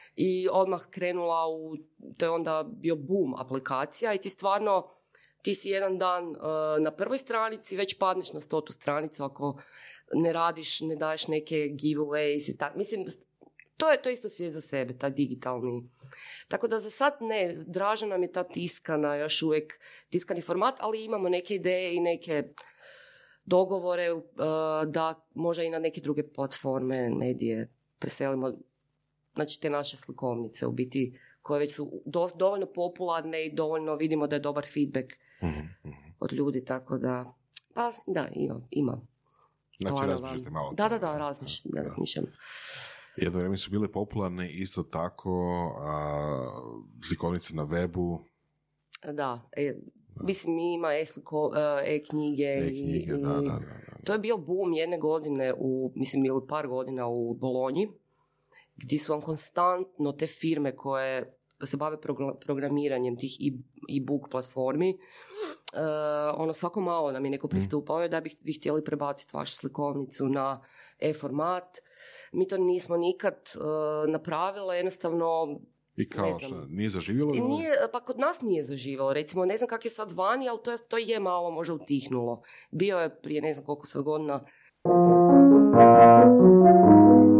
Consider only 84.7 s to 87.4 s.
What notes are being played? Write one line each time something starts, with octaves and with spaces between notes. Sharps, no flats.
F3
F3
C#4
G#3
A#2
A#2
B3
F#3
F4
G#2
B3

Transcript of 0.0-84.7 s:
i odmah krenula u, to je onda bio boom aplikacija i ti stvarno, ti si jedan dan uh, na prvoj stranici, već padneš na stotu stranicu ako ne radiš, ne daješ neke giveaways i tako. Mislim, to je to isto svijet za sebe, ta digitalni. Tako da za sad ne, draža nam je ta tiskana, još uvijek tiskani format, ali imamo neke ideje i neke dogovore uh, da možda i na neke druge platforme, medije preselimo znači te naše slikovnice u biti koje već su dos- dovoljno popularne i dovoljno vidimo da je dobar feedback od ljudi, tako da pa da, ima, ima. Znači, razmišljate malo. Da, da, da, razmišljam, da, razmišljam. Jedno vrijeme su bile popularne isto tako a, slikovnice na webu, Da, e, mislim mi ima e-sliko, e, e-knjige, e-knjige, i, da, da, da, da. to je bio boom jedne godine u, mislim ili par godina u Bolonji, gdje su vam konstantno te firme koje se bave progr- programiranjem tih e-book platformi, e, ono svako malo nam je neko pristupao da bi, bi htjeli prebaciti vašu slikovnicu na e-format. Mi to nismo nikad e, napravile, jednostavno I kao Ne znam. što, nije zaživjelo? i nije, pa kod nas nije zaživalo, recimo, ne znam kak je sad vani, ali to je, to je malo možda utihnulo. Bio je prije ne znam koliko sad godina,